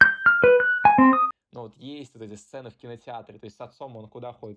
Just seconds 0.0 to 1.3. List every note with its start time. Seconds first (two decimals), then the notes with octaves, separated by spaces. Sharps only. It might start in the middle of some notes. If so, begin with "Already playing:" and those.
0.01 G6
0.26 F6
0.44 B4
0.60 F#6
0.85 G#5
0.98 C4
1.13 D#6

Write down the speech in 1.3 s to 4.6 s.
Но вот есть вот эти сцены в кинотеатре, то есть с отцом он куда ходит,